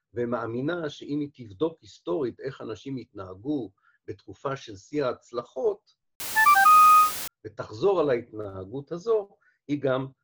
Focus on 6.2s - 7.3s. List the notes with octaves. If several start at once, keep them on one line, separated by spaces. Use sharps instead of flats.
A5
D6
G5
D#6